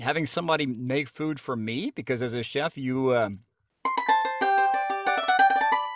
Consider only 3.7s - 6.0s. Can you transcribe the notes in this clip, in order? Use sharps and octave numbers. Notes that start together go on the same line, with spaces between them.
C6
B5
C5 A5
C5
G4 G5
C5
D5
G4
D5 F#5
E5
D5
F#5
D5 G5
G5
D5
A5
D5 B5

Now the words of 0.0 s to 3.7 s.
Having somebody make food for me, because as a chef, you uh,